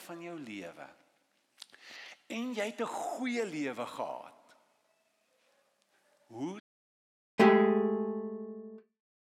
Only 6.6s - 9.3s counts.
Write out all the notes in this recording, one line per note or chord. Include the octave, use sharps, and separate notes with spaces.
G#3 A3 G4 G#4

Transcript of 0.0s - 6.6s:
van jou lewe. En jy het 'n goeie lewe gehad. Hoe